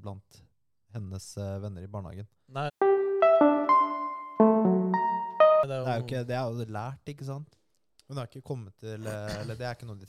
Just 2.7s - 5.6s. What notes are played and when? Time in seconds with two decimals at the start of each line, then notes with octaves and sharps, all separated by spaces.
2.82 G4
3.22 E5
3.41 D4
3.69 C6
4.40 A3
4.65 F#3
4.94 A#5
5.40 D#5